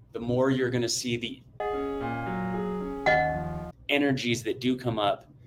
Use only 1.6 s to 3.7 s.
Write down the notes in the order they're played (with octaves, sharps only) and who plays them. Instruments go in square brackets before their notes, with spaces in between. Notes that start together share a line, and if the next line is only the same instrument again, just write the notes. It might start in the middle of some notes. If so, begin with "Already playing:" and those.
Already playing: [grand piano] G#4 [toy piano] D#5 F#5
[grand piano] C#4
A#2
F#3
G#4
C#4
[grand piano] D#2 [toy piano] D#5 F#5
[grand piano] F3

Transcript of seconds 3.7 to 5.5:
energies that do come up